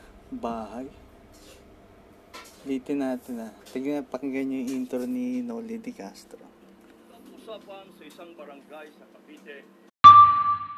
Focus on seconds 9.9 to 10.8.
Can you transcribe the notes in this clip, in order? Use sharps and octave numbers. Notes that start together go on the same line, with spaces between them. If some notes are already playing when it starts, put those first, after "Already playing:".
D6